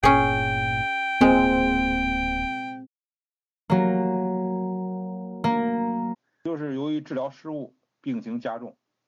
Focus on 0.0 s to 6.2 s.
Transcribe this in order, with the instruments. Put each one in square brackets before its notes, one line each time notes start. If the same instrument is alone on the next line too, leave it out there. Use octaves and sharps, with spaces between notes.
[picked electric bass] G1 A#2 [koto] C#4 G#4 [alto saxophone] G5
[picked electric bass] D1 A#3 [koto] A#2 G#3 [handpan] C4
[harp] F#3 A#3
A#3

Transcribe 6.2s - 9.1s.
就是由于治疗失误。病情加重，